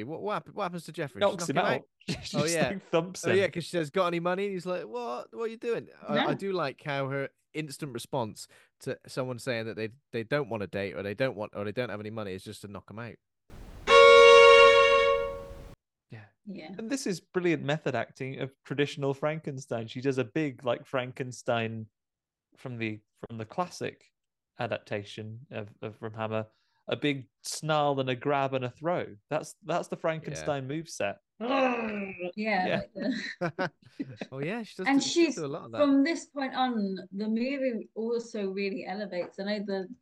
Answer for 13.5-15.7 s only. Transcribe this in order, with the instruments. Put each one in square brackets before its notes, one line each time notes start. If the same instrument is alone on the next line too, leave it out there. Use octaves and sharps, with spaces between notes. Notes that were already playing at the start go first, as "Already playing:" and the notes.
[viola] A#4 C#5